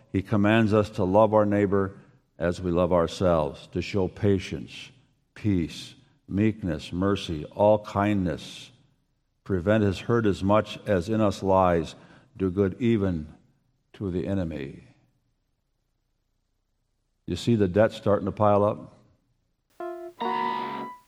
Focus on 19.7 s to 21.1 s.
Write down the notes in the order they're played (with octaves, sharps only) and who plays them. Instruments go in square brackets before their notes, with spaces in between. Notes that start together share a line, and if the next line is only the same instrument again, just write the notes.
[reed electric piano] F4 E5
[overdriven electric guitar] C#2 A#5 [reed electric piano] A#3 F#4 [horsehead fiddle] B5